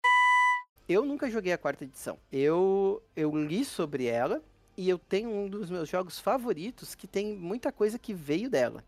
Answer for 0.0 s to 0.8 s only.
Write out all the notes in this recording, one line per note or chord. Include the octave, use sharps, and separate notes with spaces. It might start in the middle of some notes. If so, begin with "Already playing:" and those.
B5